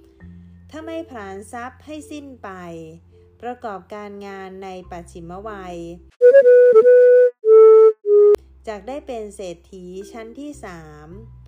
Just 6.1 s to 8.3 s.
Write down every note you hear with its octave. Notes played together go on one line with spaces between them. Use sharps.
B4
C#5
B4
A4
B4
A4
G#4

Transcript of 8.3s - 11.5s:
จักได้เป็นเศรษฐีชั้นที่สาม